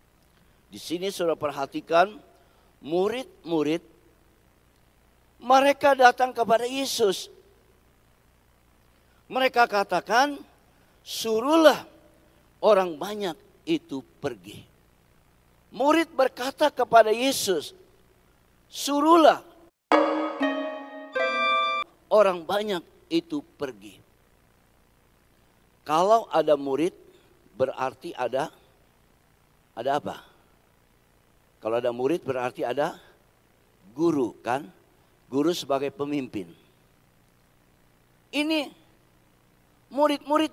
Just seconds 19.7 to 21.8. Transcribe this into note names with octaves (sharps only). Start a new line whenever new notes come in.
D#4 C#5 D5
C#4 D#5
C5 E5 D6